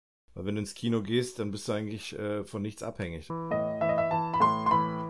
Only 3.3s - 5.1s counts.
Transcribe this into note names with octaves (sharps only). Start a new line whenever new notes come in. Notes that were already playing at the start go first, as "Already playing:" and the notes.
Already playing: E3
A2 D#5
E3 E5
D#5
E5
E3 A5
B5
A2 C6
C6
E3 B5